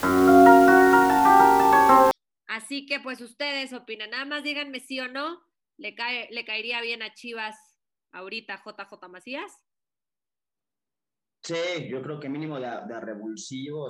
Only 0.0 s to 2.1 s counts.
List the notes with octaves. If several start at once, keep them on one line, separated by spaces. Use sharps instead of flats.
F#2
F5
A#4
F#4
A#4
A5
G4
A#4
A5
C#5
C4